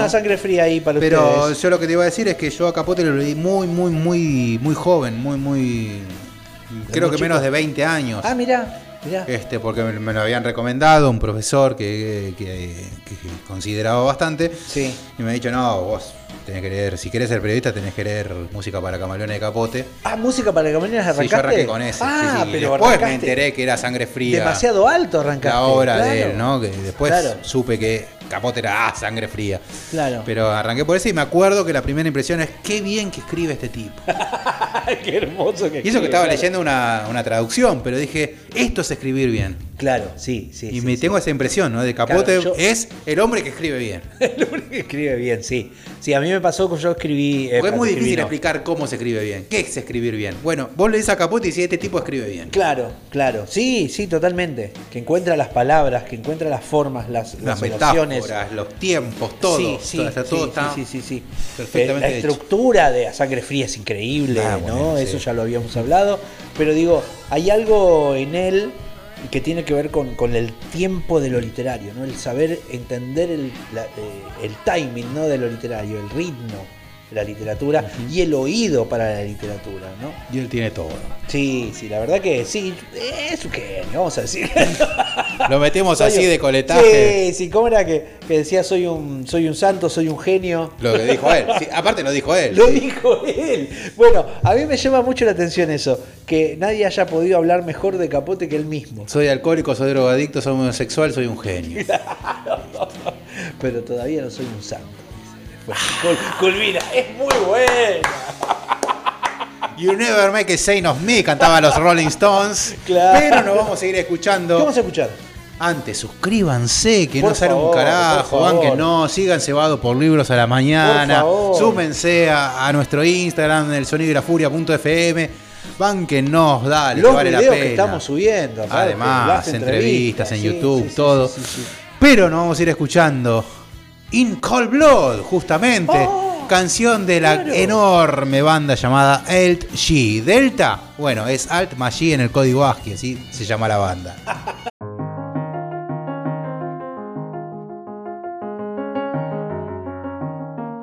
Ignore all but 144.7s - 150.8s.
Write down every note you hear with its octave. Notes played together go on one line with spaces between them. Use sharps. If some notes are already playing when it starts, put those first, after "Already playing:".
G#2
D#3
C#4
D#3
F4
F4
D#3
C#4
D#3
C4
F4
C4
G#3
D#3
F4
G#3
F4
G#3
F4
F4
G#3
G#3
C#4
C#4
D#3
G#3
F#2
F#2
C#4
C#4
D#3
C#4
A#3